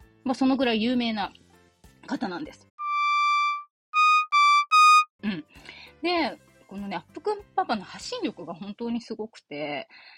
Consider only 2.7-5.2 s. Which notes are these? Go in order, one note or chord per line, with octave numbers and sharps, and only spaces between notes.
D6
D#6
D6
D#6